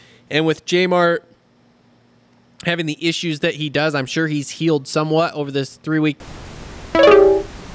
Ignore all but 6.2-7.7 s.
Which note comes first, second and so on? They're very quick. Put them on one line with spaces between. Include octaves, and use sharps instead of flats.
E4 C#5 D5 G#4 G4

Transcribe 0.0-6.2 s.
and with J Mart having the issues that he does, I'm sure he's healed somewhat over this three week